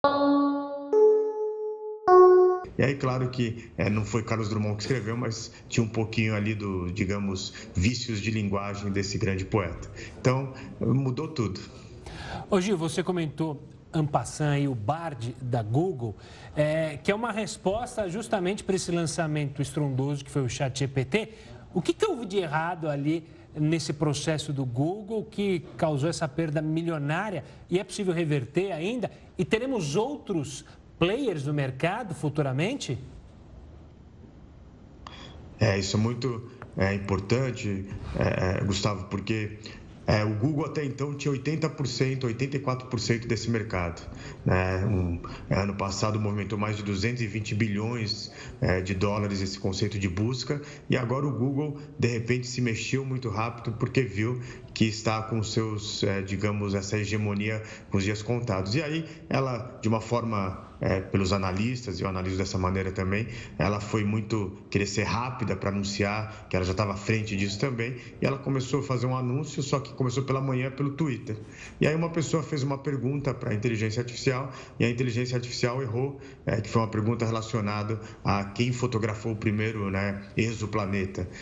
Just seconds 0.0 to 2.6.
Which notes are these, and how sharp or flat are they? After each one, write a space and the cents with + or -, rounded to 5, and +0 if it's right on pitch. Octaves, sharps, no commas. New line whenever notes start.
C#4 +40
A4 -45
F#4 -20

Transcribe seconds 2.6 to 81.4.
E aí, claro que é, não foi Carlos Drummond que escreveu, mas tinha um pouquinho ali do, digamos, vícios de linguagem desse grande poeta. Então, mudou tudo. Ô Gil, você comentou Ampassan e o Bard da Google, é, que é uma resposta justamente para esse lançamento estrondoso que foi o Chat GPT. O que, que houve de errado ali nesse processo do Google que causou essa perda milionária e é possível reverter ainda? E teremos outros players no mercado futuramente? É, isso é muito é, importante, é, é Gustavo, porque é, o Google até então tinha 80%, 84% desse mercado. Né? Um, ano passado movimentou mais de 220 bilhões é, de dólares esse conceito de busca e agora o Google de repente se mexeu muito rápido porque viu que está com seus, é, digamos, essa hegemonia com os dias contados. E aí ela, de uma forma é, pelos analistas, e eu analiso dessa maneira também, ela foi muito querer ser rápida para anunciar que ela já estava à frente disso também, e ela começou a fazer um anúncio, só que começou pela manhã pelo Twitter. E aí uma pessoa fez uma pergunta para a inteligência artificial, e a inteligência artificial errou, é, que foi uma pergunta relacionada a quem fotografou o primeiro né, exoplaneta,